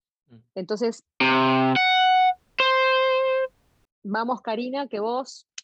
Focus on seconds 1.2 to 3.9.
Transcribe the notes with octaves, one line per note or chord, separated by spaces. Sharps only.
C3
F#5
C5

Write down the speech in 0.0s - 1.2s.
Mm. Entonces,